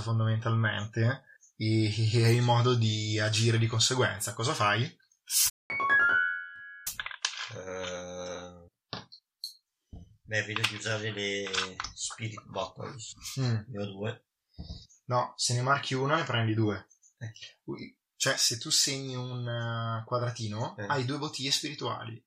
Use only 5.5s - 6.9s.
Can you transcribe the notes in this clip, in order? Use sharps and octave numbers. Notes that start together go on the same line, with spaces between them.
C#7
C#6
G#6
F6
F#6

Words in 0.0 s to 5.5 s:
fondamentalmente e hai modo di agire di conseguenza. Cosa fai?